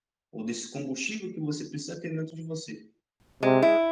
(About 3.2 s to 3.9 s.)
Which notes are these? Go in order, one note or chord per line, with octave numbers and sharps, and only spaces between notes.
C3 G#3
E4